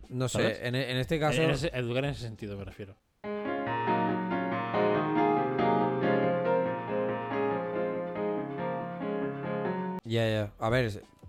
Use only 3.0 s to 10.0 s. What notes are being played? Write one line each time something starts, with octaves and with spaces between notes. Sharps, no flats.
G#3
C#4 F4
A#2
F#3 A#3 D#4
F#3
C#4 F4
A#2
F3 G#3 D#4 F#4
D#3
A#3 F4 G#4
C3
F#3 A#3 D#4 G#4
C3
F3 G#3 C#4 F4
F3
C4 F4 A#4
A#2
G#3 C4
A#2
G#3 C#4 G#4
F3
G#3 C4 F4
F3
G#3 D#4 G#4
C#3
F3 A#3
F3
G#3 C#4
C#3
F3 G#3
F#3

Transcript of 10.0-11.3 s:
Ya, ya. A ver, es-